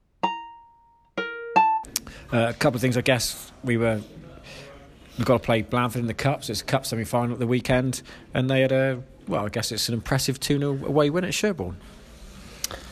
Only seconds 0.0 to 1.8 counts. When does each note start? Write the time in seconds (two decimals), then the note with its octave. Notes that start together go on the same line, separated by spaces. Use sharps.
0.23 A#5
1.17 A#4
1.56 A5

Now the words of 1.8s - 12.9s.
Uh, a couple of things, I guess we were we've got to play Blandford in the cups. It's a cup semi final at the weekend, and they had a well, I guess it's an impressive 2 0 away win at Sherborne.